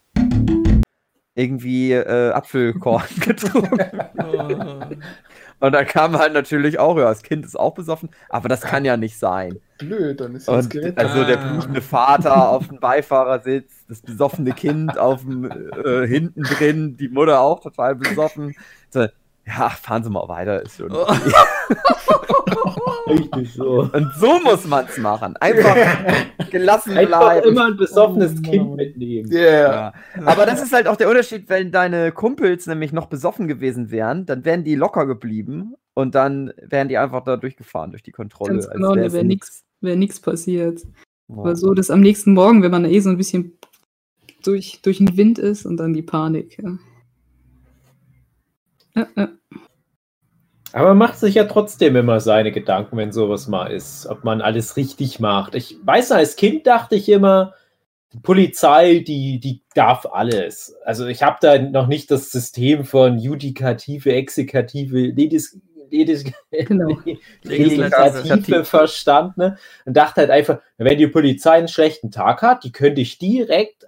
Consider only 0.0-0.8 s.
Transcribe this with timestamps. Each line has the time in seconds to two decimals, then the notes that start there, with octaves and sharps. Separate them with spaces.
0.16 B3
0.31 D1
0.48 E4
0.65 F1 A#1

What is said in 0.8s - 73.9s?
irgendwie äh, Apfelkorn getrunken. Oh. Und dann kam halt natürlich auch, ja, das Kind ist auch besoffen, aber das kann ja nicht sein. Blöd, dann ist das gerettet. also der Ah. blutende Vater auf dem Beifahrersitz, das besoffene Kind auf dem äh, hinten drin, die Mutter auch total besoffen. So, ja, fahren Sie mal weiter, ist schon. Richtig so. Und so muss man's machen. Einfach gelassen Einfach bleiben. immer ein besoffenes Oh, Kind mitnehmen. Ja. Aber das ist halt auch der Unterschied, wenn deine Kumpels nämlich noch besoffen gewesen wären, dann wären die locker geblieben und dann wären die einfach da durchgefahren durch die Kontrolle. Ganz genau, da wäre nix. nichts wär nix passiert. Ja. Aber so, dass am nächsten Morgen, wenn man eh so ein bisschen durch, durch den Wind ist und dann die Panik. Ja. Ja, ja. Aber man macht sich ja trotzdem immer seine Gedanken, wenn sowas mal ist, ob man alles richtig macht. Ich weiß, als Kind dachte ich immer, die Polizei, die, die darf alles. Also ich habe da noch nicht das System von Judikative, Exekutive, Legis, Genau. Legislative verstanden ne? und dachte halt einfach, wenn die Polizei einen schlechten Tag hat, die könnte ich direkt